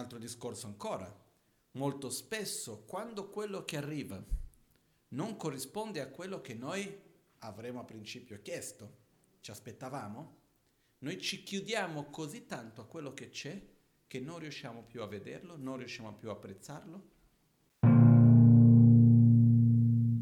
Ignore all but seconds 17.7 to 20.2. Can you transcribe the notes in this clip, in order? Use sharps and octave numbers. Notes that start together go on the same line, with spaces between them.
A#2 D3 F3